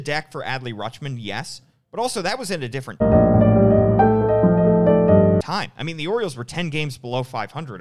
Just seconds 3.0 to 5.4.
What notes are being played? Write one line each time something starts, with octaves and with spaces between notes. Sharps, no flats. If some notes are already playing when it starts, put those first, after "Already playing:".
Already playing: A#1 A2 G3 A#3 D#5 F5
A#1 D#5
A2
D5
G3
D#5
A2
A3 G5
A3
D#5
F3
D#5
A3
A3 D5
G2 D#5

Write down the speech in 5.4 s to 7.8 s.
time. I mean, the Orioles were 10 games below 500